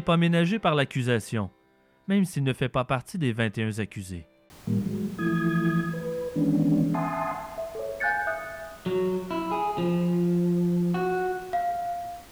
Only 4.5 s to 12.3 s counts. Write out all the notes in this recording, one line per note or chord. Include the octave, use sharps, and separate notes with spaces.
A2 D#3 G3 A#3
F#3 G#3
E3 F3 A3 E4 D#6 G#6
B4
D#3 E3 G#3 B3 C#4 D4
E5 F#5 G#5 A5 C6 D#6
E5
A4 C#5
F5 G#5 F#6 G6 A6 C#7
E5 D#6 F#6
F#3
E4
G#4
F3
F#4
F5